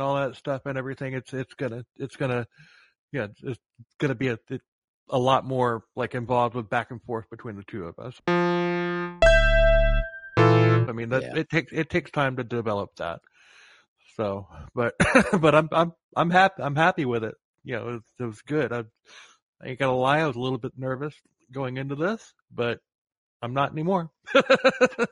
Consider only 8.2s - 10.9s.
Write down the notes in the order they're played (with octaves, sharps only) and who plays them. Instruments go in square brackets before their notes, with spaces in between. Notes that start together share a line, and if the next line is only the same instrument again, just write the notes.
[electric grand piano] F3
[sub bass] D1 [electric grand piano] E5 G6
[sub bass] A#2 [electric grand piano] E3 F4 A4